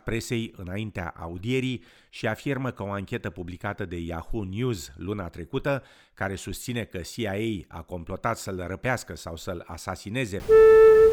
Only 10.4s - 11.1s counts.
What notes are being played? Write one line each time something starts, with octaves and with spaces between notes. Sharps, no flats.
A4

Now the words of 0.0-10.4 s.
presei înaintea audierii și afirmă că o anchetă publicată de Yahoo News luna trecută, care susține că CIA a complotat să-l răpească sau să-l asasineze